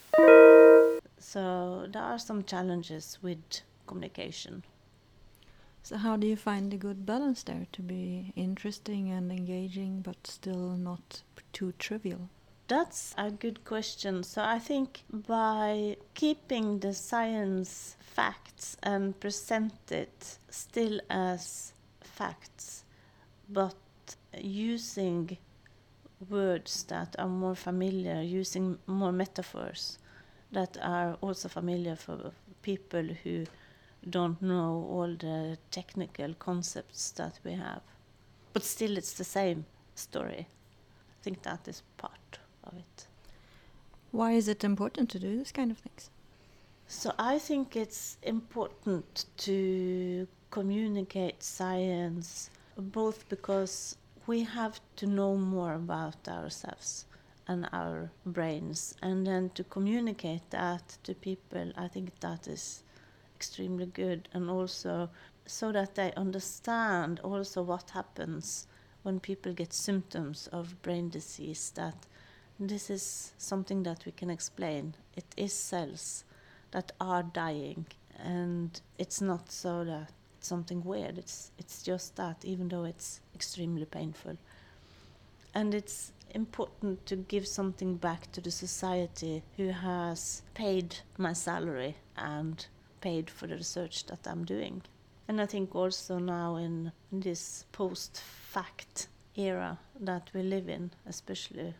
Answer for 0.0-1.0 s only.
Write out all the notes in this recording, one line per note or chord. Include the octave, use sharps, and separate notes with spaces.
E4 A#4 C5 D#5